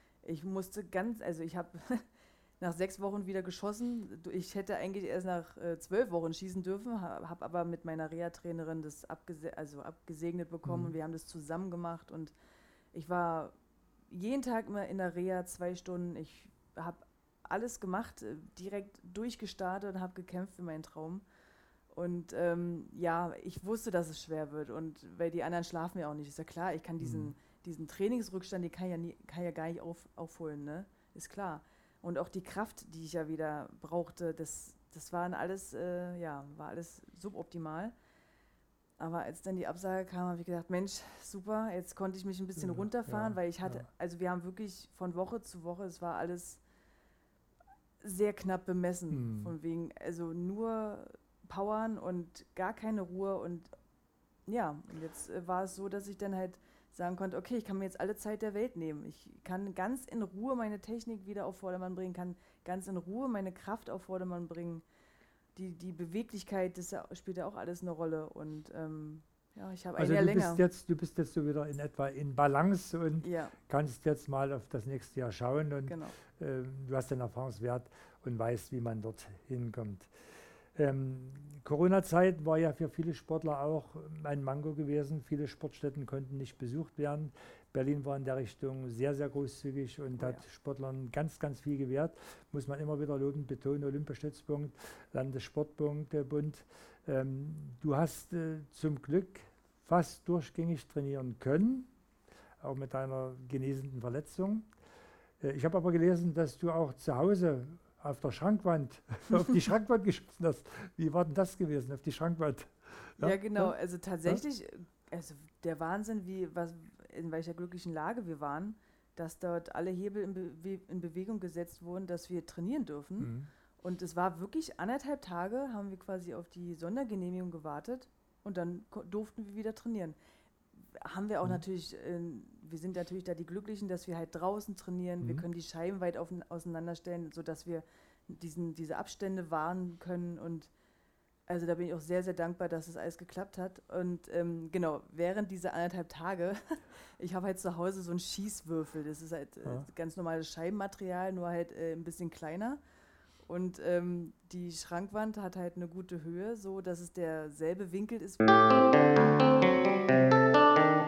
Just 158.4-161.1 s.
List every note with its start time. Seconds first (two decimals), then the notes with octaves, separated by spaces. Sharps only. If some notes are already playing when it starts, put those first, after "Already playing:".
Already playing: A2
158.48 G4
158.70 C4
158.93 D3
159.16 D2
159.40 C4
159.62 F#3
159.85 G3
160.09 C3
160.31 A4
160.54 D4
160.76 D#3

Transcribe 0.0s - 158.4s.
Ich musste ganz, also ich habe nach sechs Wochen wieder geschossen. Ich hätte eigentlich erst nach äh, zwölf Wochen schießen dürfen, habe aber mit meiner Reha-Trainerin das abgese also abgesegnet bekommen mhm. und wir haben das zusammen gemacht. Und ich war jeden Tag immer in der Reha zwei Stunden. Ich habe alles gemacht, äh, direkt durchgestartet und habe gekämpft für meinen Traum. Und ähm, ja, ich wusste, dass es schwer wird. Und weil die anderen schlafen ja auch nicht. Ist ja klar, ich kann diesen, mhm. diesen Trainingsrückstand, den kann ja, nie, kann ja gar nicht auf, aufholen, ne? Ist klar. Und auch die Kraft, die ich ja wieder brauchte, das, das waren alles, äh, ja, war alles suboptimal. Aber als dann die Absage kam, habe ich gedacht, Mensch, super, jetzt konnte ich mich ein bisschen ja, runterfahren, ja, weil ich hatte, ja. also wir haben wirklich von Woche zu Woche, es war alles sehr knapp bemessen, mhm. von wegen, also nur powern und gar keine Ruhe und ja, und jetzt äh, war es so, dass ich dann halt sagen konnte, okay, ich kann mir jetzt alle Zeit der Welt nehmen. Ich kann ganz in Ruhe meine Technik wieder auf Vordermann bringen, kann ganz in Ruhe meine Kraft auf Vordermann bringen. Die, die Beweglichkeit, das spielt ja auch alles eine Rolle. Und ähm, ja, ich habe also ein Jahr du länger. Bist jetzt, du bist jetzt so wieder in etwa in Balance und ja. kannst jetzt mal auf das nächste Jahr schauen und genau. äh, du hast den Erfahrungswert und weißt, wie man dort hinkommt. Ähm, Corona-Zeit war ja für viele Sportler auch ein Mango gewesen. Viele Sportstätten konnten nicht besucht werden. Berlin war in der Richtung sehr, sehr großzügig und oh, hat ja. Sportlern ganz, ganz viel gewährt. Muss man immer wieder loben, betonen, Olympiastützpunkt, Landessportbund. Ähm, du hast äh, zum Glück fast durchgängig trainieren können, auch mit deiner genesenden Verletzung. Äh, ich habe aber gelesen, dass du auch zu Hause auf der Schrankwand, auf die Schrankwand geschossen hast. Wie war denn das gewesen, auf die Schrankwand? Ja, ja genau. Also tatsächlich, also der Wahnsinn, wie, was, in welcher glücklichen Lage wir waren, dass dort alle Hebel in, Be in Bewegung gesetzt wurden, dass wir trainieren dürfen. Mhm. Und es war wirklich anderthalb Tage, haben wir quasi auf die Sondergenehmigung gewartet und dann durften wir wieder trainieren haben wir auch mhm. natürlich, äh, wir sind natürlich da die Glücklichen, dass wir halt draußen trainieren. Mhm. Wir können die Scheiben weit auf, auseinanderstellen, sodass wir diesen, diese Abstände wahren können. Und also da bin ich auch sehr, sehr dankbar, dass es alles geklappt hat. Und ähm, genau, während dieser anderthalb Tage, ich habe halt zu Hause so einen Schießwürfel. Das ist halt äh, ganz normales Scheibenmaterial, nur halt äh, ein bisschen kleiner. Und ähm, die Schrankwand hat halt eine gute Höhe, so dass es derselbe Winkel ist